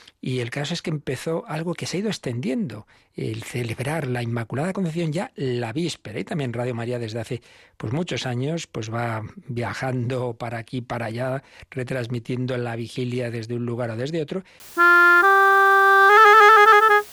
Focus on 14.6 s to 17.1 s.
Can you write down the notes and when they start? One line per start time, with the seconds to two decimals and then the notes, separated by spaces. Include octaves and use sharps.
14.79 F4
15.23 G4
16.10 G#4
16.18 A4
16.25 G#4
16.34 A4
16.41 G#4
16.49 A4
16.57 G#4
16.66 A4
16.73 G#4
16.81 A4
16.89 G#4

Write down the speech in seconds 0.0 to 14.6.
y el caso es que empezó algo que se ha ido extendiendo, el celebrar la Inmaculada Concepción ya la víspera. Y también Radio María desde hace pues muchos años pues va viajando para aquí, para allá, retransmitiendo la vigilia desde un lugar o desde otro.